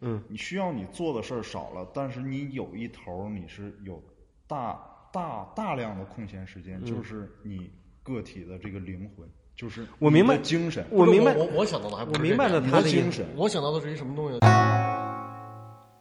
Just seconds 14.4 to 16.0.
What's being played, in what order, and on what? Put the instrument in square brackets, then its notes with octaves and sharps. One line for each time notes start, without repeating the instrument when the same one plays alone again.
[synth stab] A2 [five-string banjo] C4 C#4 F#4